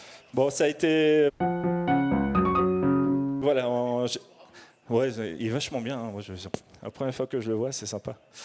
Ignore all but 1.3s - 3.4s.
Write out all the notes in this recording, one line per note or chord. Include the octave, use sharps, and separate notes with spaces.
F3 F#5
F3
C#3 F#5
C#2
F#2 D#6
C#6
F#3 D#6
C#3
C#3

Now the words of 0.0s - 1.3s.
Bon, ça a été.